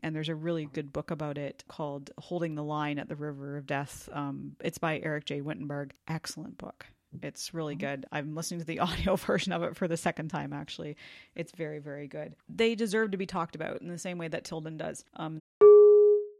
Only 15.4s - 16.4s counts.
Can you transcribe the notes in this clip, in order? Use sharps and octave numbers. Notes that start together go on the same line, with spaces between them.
G#4